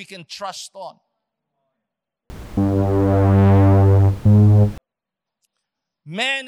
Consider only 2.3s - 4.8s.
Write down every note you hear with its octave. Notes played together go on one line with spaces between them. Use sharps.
G2
G#2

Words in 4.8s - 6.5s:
Men